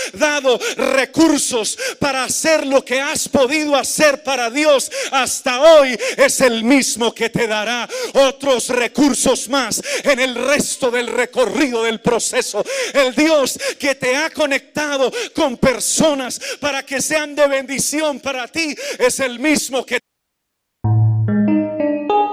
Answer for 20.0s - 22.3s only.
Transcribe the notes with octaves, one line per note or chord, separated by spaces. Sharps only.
A2
G#3
D#4
D4
G#4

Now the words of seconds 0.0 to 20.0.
dado recursos para hacer lo que has podido hacer para Dios hasta hoy es el mismo que te dará otros recursos más en el resto del recorrido del proceso. El Dios que te ha conectado con personas para que sean de bendición para ti es el mismo que